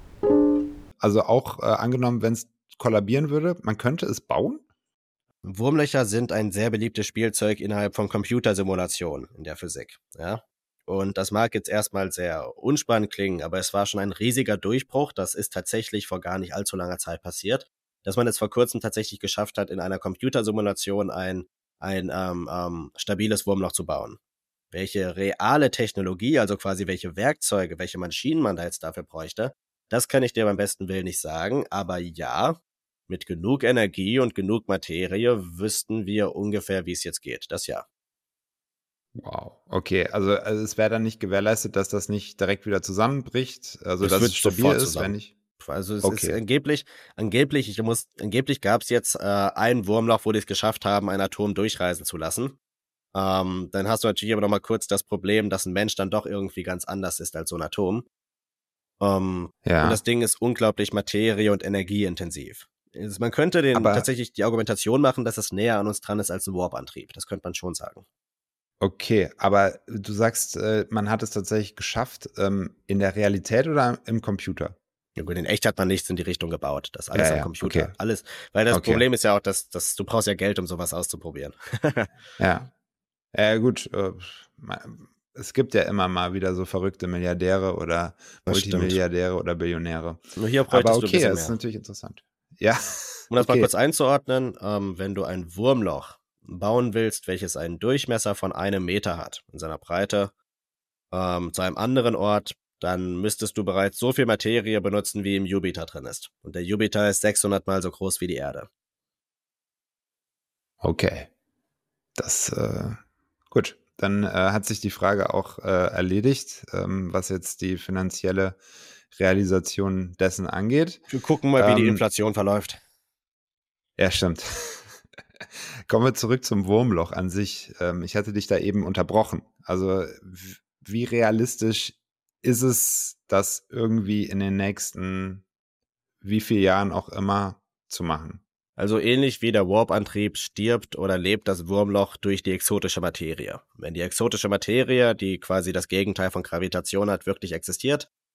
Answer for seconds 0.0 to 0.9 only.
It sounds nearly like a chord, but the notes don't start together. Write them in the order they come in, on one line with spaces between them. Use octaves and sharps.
G#4 C5 D4